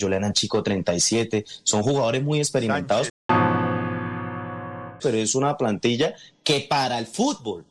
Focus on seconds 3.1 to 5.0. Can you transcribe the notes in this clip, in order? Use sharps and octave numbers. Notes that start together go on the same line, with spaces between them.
A1 G#2 B2 F3 A5 D#6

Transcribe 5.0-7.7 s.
pero es una plantilla que para el fútbol,